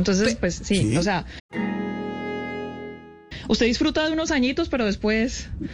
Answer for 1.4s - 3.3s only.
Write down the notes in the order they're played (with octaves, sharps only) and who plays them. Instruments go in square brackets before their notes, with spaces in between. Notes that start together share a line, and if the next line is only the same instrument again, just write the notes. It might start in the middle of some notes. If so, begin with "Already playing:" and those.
[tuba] E1 [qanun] E3 A#5 [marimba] G3 A3 A#3 [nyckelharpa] G#4